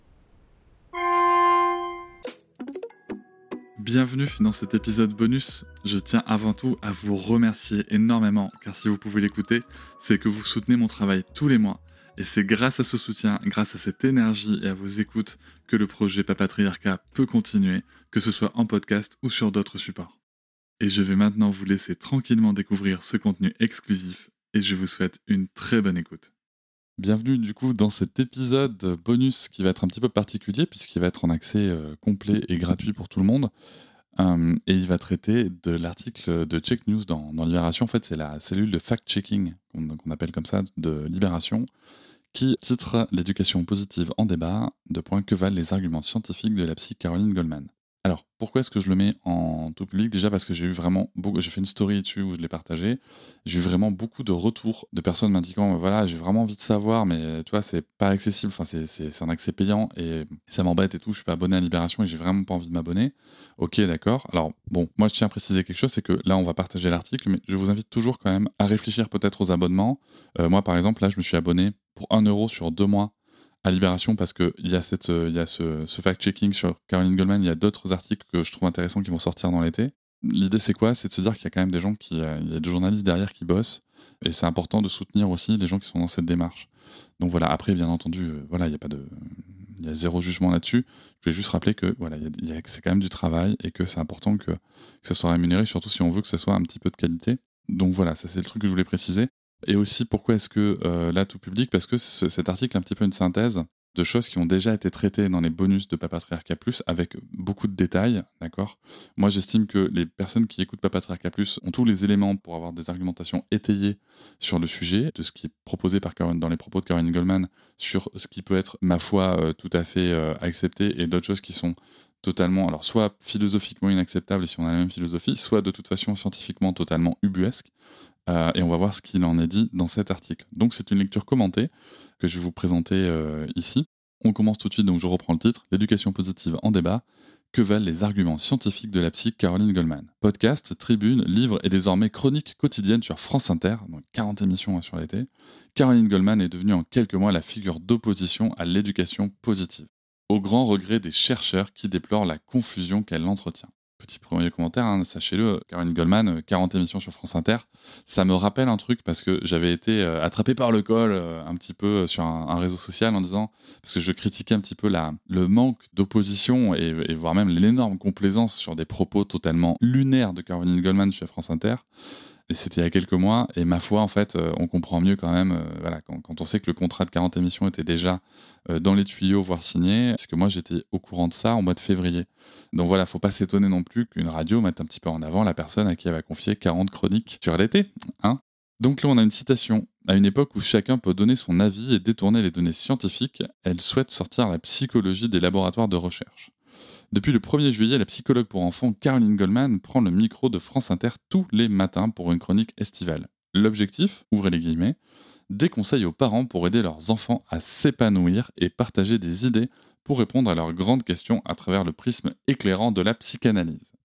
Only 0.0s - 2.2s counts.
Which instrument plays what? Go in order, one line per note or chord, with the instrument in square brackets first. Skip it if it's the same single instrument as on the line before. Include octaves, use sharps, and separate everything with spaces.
[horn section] F4 G5 C6